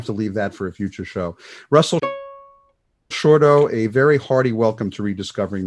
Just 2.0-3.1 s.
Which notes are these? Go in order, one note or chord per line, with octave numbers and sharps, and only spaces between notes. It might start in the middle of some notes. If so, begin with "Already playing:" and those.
C#5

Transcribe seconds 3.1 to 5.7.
Shorto, a very hearty welcome to Rediscovering